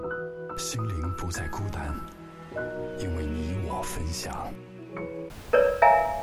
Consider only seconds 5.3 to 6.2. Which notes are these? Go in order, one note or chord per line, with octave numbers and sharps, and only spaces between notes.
A#4 B4 C#5 D5
A#4 C#5 E5 F5 G#5 A#5